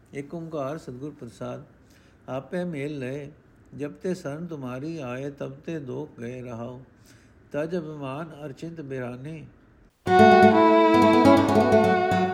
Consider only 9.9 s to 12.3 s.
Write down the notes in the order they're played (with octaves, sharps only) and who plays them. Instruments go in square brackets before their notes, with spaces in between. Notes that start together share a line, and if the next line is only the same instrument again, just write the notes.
[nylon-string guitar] F#3 [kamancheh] F#4
[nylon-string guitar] A3
G3
A3
[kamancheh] E4
[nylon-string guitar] B3
A3
B3
C#4
D4
[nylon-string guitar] C#4 [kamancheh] F#4
[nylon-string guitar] A3
B3
A3
F#3
F#3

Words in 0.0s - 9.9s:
ਇੱਕ ਓੰਕਾਰ ਸਤਗੁਰ ਪ੍ਰਸਾਦ ਆਪੇ ਮੇਲ ਲਏ जब ते शरण तुम्हारी आए तब ते दोख गए रहाओ तज अभिमान अर्चिंत बिरानी